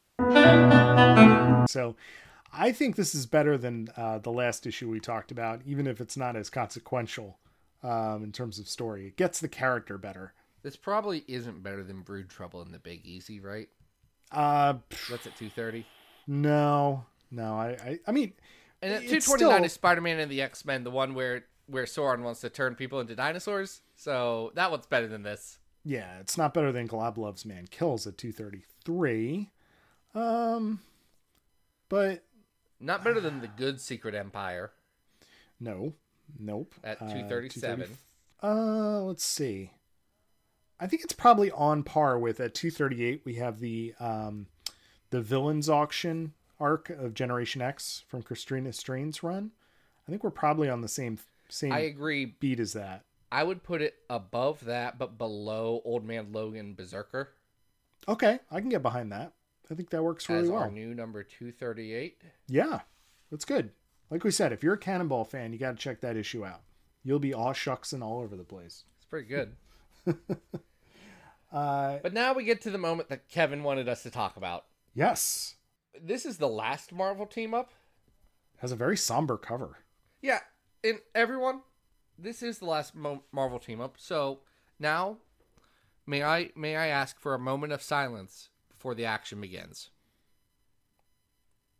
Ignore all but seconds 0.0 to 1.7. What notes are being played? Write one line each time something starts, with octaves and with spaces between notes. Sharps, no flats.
B3
D4
B2 E4
B2 D4
B3 E4
A3
B2
B2